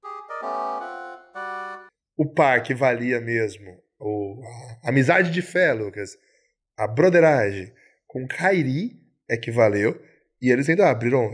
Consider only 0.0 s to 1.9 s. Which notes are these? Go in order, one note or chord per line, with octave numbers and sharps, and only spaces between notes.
G4 G#4
A#4 D5 D#5
A3 B3 C#4 G4
C4 F4 F#5
G3 F#4 D5 F#5